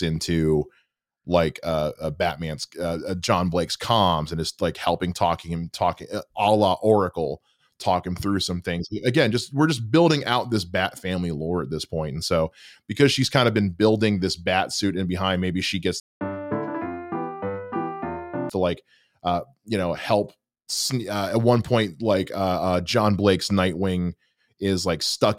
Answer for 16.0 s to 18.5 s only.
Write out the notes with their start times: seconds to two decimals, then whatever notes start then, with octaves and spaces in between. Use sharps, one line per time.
16.21 G2 D4
16.51 D3 A3 E4
16.68 D4
16.74 E4
16.81 F2 F4
17.12 E3 B3 G4
17.42 G2 B4
17.72 E3 B3 G4
18.02 E2 F4
18.33 C3 F3 D4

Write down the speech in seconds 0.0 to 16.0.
into like uh, a Batman's uh, a John Blake's comms and is like helping talking him talking uh, a la Oracle talk him through some things. Again, just we're just building out this Bat family lore at this point, and so because she's kind of been building this Bat suit in behind, maybe she gets